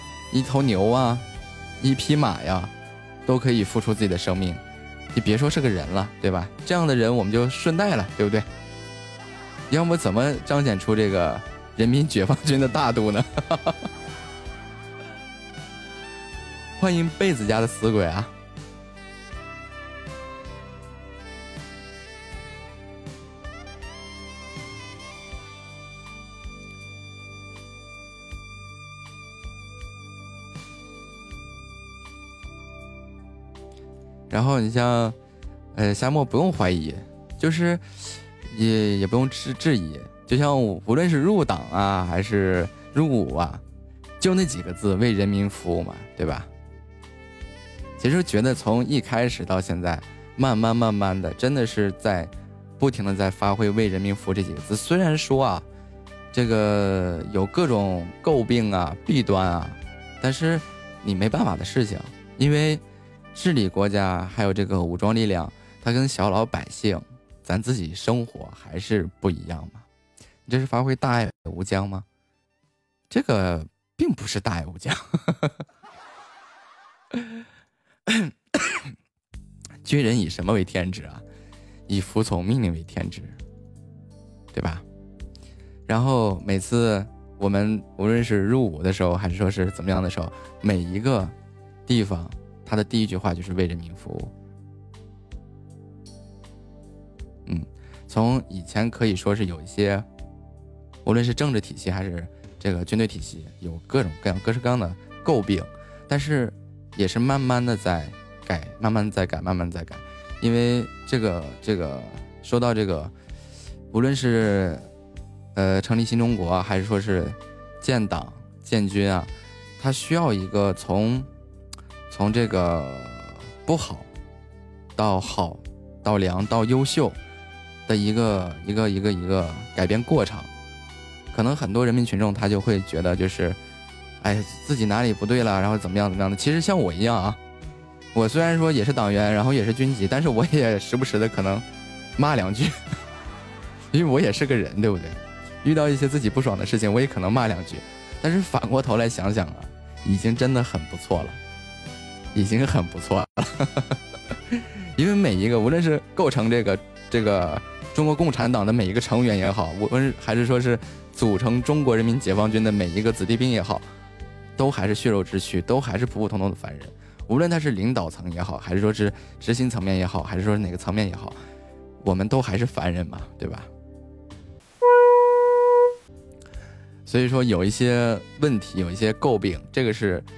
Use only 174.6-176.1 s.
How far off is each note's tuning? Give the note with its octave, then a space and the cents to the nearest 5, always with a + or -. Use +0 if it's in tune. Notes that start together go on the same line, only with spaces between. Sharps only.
B4 -25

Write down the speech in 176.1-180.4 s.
所以说有一些问题，有一些诟病，这个是